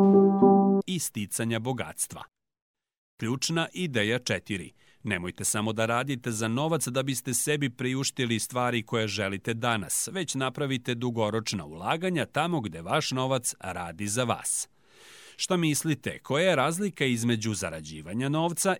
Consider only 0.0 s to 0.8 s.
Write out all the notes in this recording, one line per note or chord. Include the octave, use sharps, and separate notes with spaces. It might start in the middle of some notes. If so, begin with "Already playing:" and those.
Already playing: G3
G4
G3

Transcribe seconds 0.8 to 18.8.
i sticanja bogatstva. Ključna ideja 4. Nemojte samo da radite za novac da biste sebi priuštili stvari koje želite danas, već napravite dugoročna ulaganja tamo gde vaš novac radi za vas. Šta mislite, koja je razlika između zarađivanja novca